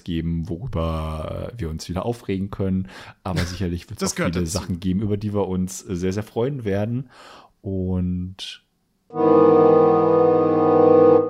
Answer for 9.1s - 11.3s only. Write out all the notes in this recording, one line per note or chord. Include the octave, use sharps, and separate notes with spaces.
G#2 D#3 E3 B3